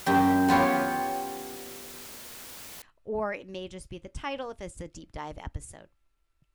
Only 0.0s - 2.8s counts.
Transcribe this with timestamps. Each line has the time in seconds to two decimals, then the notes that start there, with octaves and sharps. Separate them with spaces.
0.06 F#2 G4
0.48 B3 F4 G4 C#5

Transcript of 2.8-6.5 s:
or it may just be the title if it's a deep dive episode.